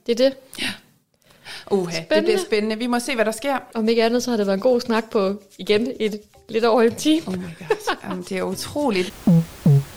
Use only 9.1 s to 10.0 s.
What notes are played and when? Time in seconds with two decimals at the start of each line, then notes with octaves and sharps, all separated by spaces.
9.27 E3
9.66 C#3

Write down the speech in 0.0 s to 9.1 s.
Det er det. Uha, det Spændende. bliver spændende. Vi må se, hvad der sker. Om ikke andet, så har det været en god snak på, igen, et lidt over en time. Oh my god, Jamen, det er utroligt.